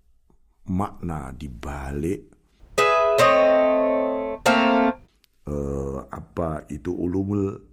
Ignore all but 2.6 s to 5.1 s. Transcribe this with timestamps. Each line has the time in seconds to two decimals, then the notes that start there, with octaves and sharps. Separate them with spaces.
2.78 G#4 B4 E5
3.18 A3 C4 C#5 D#5
4.46 A3 A#3 C4 F5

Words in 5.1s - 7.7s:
eh, apa itu ulumul